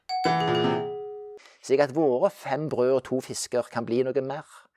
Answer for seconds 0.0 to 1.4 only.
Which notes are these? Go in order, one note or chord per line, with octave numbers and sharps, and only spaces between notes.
F#5
E3 F#5
G#4
A#2
G#4
C3